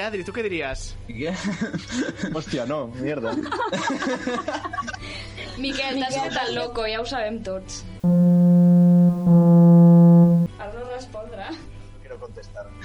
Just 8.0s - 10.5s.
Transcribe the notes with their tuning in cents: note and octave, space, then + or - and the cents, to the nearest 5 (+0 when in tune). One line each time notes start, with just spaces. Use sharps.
F3 +10
F3 -40